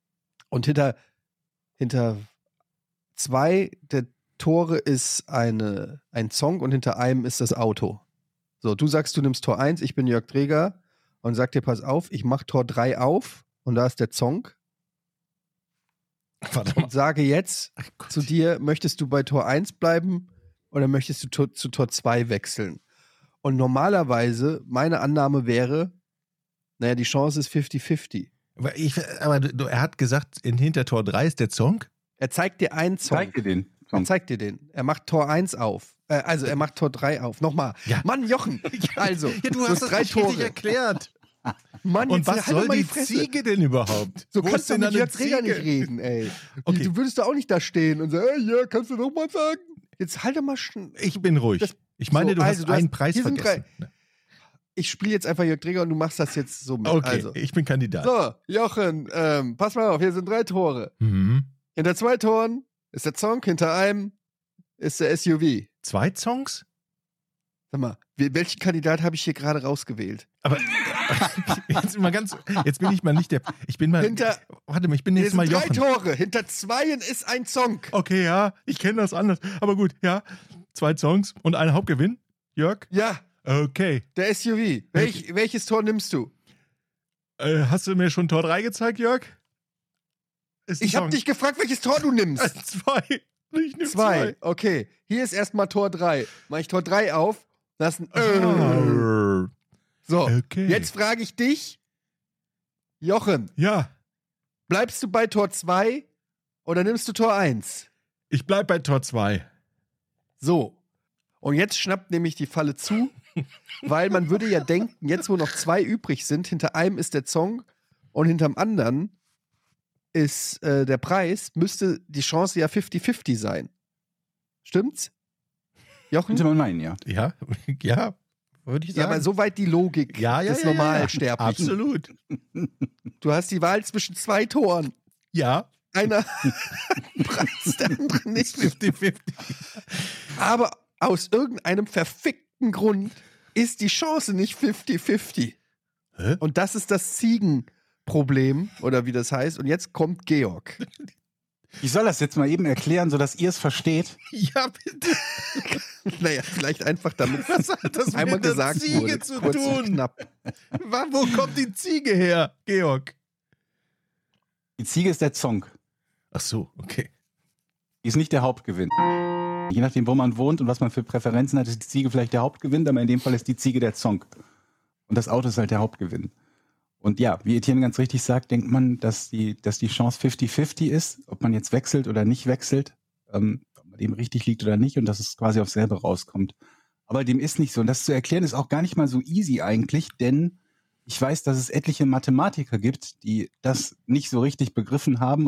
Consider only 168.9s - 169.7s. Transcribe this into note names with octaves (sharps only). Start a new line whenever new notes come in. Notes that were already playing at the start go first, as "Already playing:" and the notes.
Already playing: A#5
F3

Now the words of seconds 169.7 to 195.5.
Je nachdem, wo man wohnt und was man für Präferenzen hat, ist die Ziege vielleicht der Hauptgewinn, aber in dem Fall ist die Ziege der Zonk. Und das Auto ist halt der Hauptgewinn. Und ja, wie Etienne ganz richtig sagt, denkt man, dass die, dass die Chance 50-50 ist, ob man jetzt wechselt oder nicht wechselt, ähm, ob man dem richtig liegt oder nicht und dass es quasi aufs selbe rauskommt. Aber dem ist nicht so. Und das zu erklären ist auch gar nicht mal so easy eigentlich, denn ich weiß, dass es etliche Mathematiker gibt, die das nicht so richtig begriffen haben.